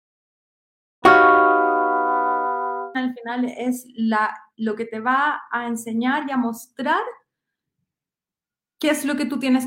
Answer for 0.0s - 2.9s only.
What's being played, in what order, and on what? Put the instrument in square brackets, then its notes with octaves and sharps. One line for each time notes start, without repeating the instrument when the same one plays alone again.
[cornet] B3 [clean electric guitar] D#4 C#5 [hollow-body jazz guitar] F#4 [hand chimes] G4 F5 F6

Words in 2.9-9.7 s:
al final es la, lo que te va a enseñar y a mostrar qué es lo que tú tienes